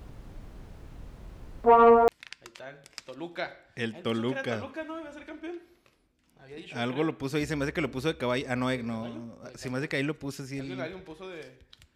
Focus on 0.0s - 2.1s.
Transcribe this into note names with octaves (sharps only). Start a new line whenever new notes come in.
A#3